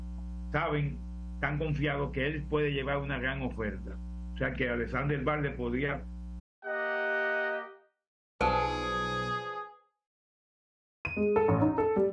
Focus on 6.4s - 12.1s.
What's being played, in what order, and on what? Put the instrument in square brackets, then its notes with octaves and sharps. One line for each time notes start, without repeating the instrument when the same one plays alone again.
[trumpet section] A#3 G4 D#5 F#5
[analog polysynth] B1 [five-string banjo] F3 D4 F#4 [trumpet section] G#4 [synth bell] B4 C5 A5
[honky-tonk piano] D#7
G#3
A4
A1
D#4
A4
G3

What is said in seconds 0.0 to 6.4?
saben, tan confiados que él puede llevar una gran oferta. O sea que Alexander Valde podría